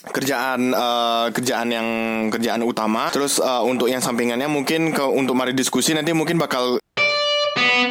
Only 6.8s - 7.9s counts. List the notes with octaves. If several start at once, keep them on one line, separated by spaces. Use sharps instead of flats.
D5
B3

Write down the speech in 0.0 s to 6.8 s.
kerjaan uh, kerjaan yang kerjaan utama. Terus uh, untuk yang sampingannya mungkin ke untuk mari diskusi nanti mungkin bakal